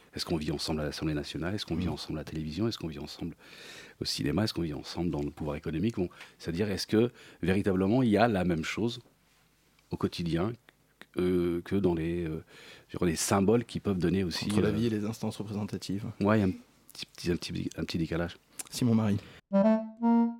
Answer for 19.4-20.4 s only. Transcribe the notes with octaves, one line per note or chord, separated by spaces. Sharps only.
G3
A3
A#3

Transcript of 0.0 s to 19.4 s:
est-ce qu'on vit ensemble à l'Assemblée nationale, est-ce qu'on vit ensemble à la télévision, est-ce qu'on vit ensemble au cinéma, est-ce qu'on vit ensemble dans le pouvoir économique? Bon, C'est-à-dire est-ce que véritablement il y a la même chose au quotidien euh, que dans les, euh, les symboles qui peuvent donner aussi entre la euh, vie et les instances représentatives. Ouais, il y a un petit, petit- un, petit, un petit décalage. Simon Marie.